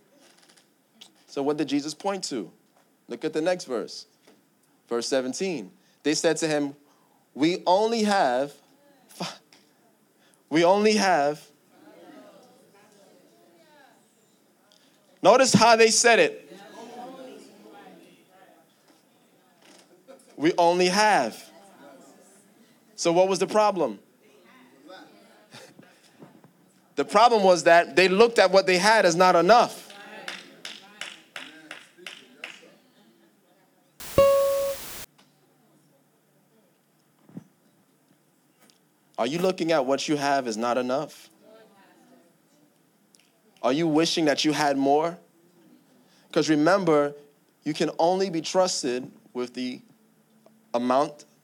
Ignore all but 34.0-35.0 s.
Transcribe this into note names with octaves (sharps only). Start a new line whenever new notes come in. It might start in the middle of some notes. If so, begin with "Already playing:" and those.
C#5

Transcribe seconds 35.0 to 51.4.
Are you looking at what you have is not enough? Are you wishing that you had more? Because remember, you can only be trusted with the amount